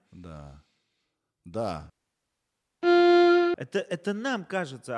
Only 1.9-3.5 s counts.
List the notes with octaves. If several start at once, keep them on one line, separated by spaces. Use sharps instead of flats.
F4